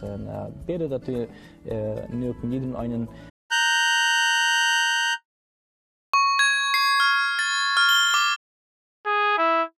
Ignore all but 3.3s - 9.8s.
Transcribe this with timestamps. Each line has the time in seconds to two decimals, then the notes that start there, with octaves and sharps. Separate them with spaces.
3.51 A#5 F#6 G6
6.13 C#6
6.39 G#6
6.74 C7
7.00 F6
7.39 A6
7.77 F6
7.89 G7
8.14 D6
9.06 G#4
9.38 E4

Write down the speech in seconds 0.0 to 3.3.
Und uh, bitte, dass du uh, nu jeden einen